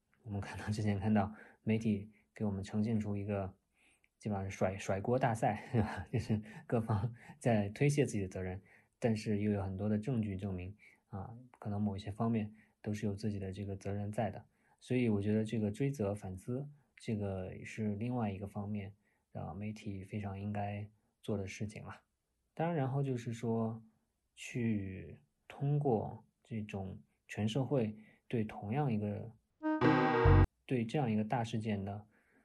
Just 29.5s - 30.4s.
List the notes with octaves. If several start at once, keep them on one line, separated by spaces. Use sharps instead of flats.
D#4
B2 D#3 C4
A#4
F#1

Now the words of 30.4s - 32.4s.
对这样一个大事件的